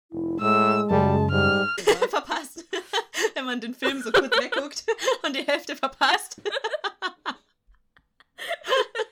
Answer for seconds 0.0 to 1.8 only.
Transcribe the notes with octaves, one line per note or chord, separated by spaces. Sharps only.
F1 E4
A2 G#3 E6
F#2 C#3 G3 A5
G#2 G3 F6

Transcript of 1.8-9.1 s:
verpasst. Wenn man den Film so kurz wegguckt und die Hälfte verpasst.